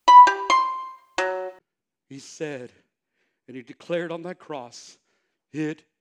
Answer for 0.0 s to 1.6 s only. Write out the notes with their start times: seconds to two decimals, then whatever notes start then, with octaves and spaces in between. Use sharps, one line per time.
0.08 B5
0.27 G4
0.50 C6
1.18 F#3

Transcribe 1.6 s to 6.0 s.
He said, and he declared on that cross, It